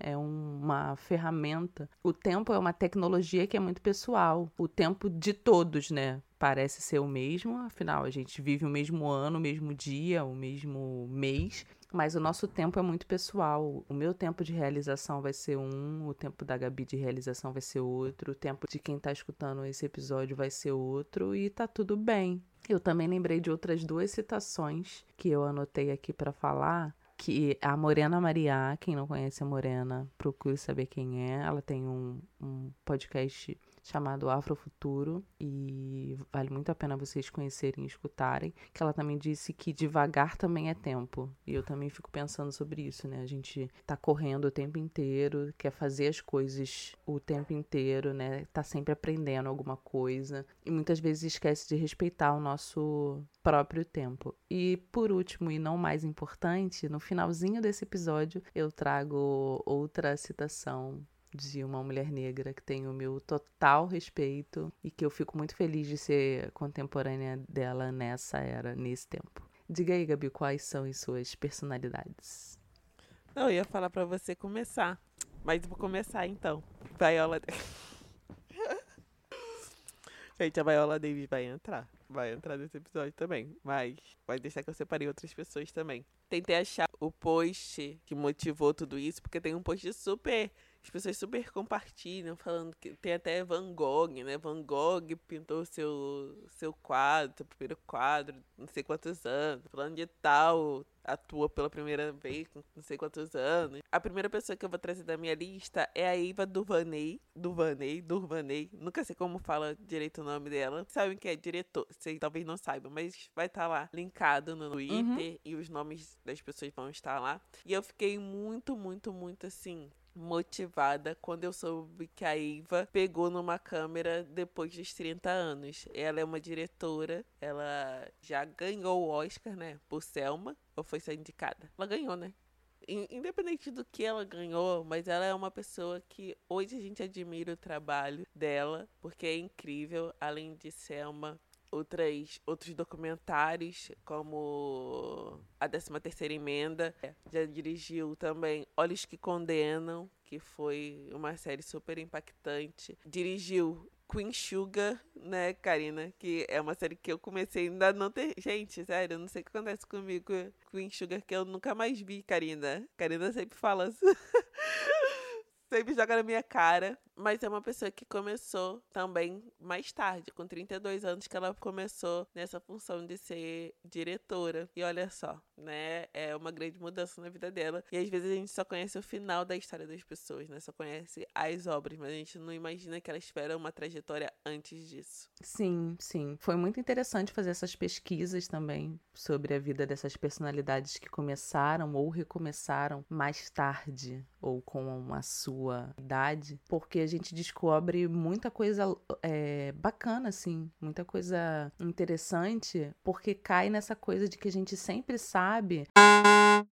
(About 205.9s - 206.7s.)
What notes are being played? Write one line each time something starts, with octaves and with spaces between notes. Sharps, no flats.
G#3
G#3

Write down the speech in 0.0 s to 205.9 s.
é uma ferramenta. O tempo é uma tecnologia que é muito pessoal. O tempo de todos, né, parece ser o mesmo, afinal a gente vive o mesmo ano, o mesmo dia, o mesmo mês, mas o nosso tempo é muito pessoal. O meu tempo de realização vai ser um, o tempo da Gabi de realização vai ser outro, o tempo de quem tá escutando esse episódio vai ser outro e tá tudo bem. Eu também lembrei de outras duas citações que eu anotei aqui para falar que a Morena Mariá, quem não conhece a Morena, procure saber quem é. Ela tem um, um podcast chamado Afrofuturo e vale muito a pena vocês conhecerem e escutarem, que ela também disse que devagar também é tempo. E eu também fico pensando sobre isso, né? A gente tá correndo o tempo inteiro, quer fazer as coisas o tempo inteiro, né? Tá sempre aprendendo alguma coisa e muitas vezes esquece de respeitar o nosso próprio tempo. E por último, e não mais importante, no finalzinho desse episódio eu trago outra citação de uma mulher negra que tem o meu total respeito e que eu fico muito feliz de ser contemporânea dela nessa era, nesse tempo. Diga aí, Gabi, quais são as suas personalidades? Não, eu ia falar para você começar, mas vou começar então. Viola. Gente, a Viola Davis vai entrar. Vai entrar nesse episódio também. Mas vai deixar que eu separei outras pessoas também. Tentei achar o post que motivou tudo isso, porque tem um post super as pessoas super compartilham, falando que tem até Van Gogh, né? Van Gogh pintou seu, seu quadro, seu primeiro quadro, não sei quantos anos, falando de tal, atua pela primeira vez não sei quantos anos. A primeira pessoa que eu vou trazer da minha lista é a Iva Duvaney. Duvaney, Durvaney. Nunca sei como fala direito o nome dela. Sabem que é diretor. Vocês talvez não saibam, mas vai estar tá lá linkado no Twitter uhum. e os nomes das pessoas vão estar lá. E eu fiquei muito, muito, muito assim motivada quando eu soube que a Iva pegou numa câmera depois dos 30 anos. Ela é uma diretora, ela já ganhou o Oscar, né, por Selma, ou foi ser indicada? Ela ganhou, né? Independente do que ela ganhou, mas ela é uma pessoa que hoje a gente admira o trabalho dela, porque é incrível, além de Selma, outras, outros documentários, como a 13 terceira Emenda. Já dirigiu também Olhos que Condenam, que foi uma série super impactante. Dirigiu Queen Sugar, né, Karina? Que é uma série que eu comecei ainda não ter. Gente, sério, eu não sei o que acontece comigo. Queen Sugar, que eu nunca mais vi, Karina. Karina sempre fala assim. sempre joga na minha cara. Mas é uma pessoa que começou também mais tarde, com 32 anos, que ela começou nessa função de ser diretora. E olha só, né? É uma grande mudança na vida dela. E às vezes a gente só conhece o final da história das pessoas, né? Só conhece as obras, mas a gente não imagina que elas tiveram uma trajetória antes disso. Sim, sim. Foi muito interessante fazer essas pesquisas também sobre a vida dessas personalidades que começaram ou recomeçaram mais tarde ou com a sua idade, porque a gente descobre muita coisa é, bacana, assim, muita coisa interessante, porque cai nessa coisa de que a gente sempre sabe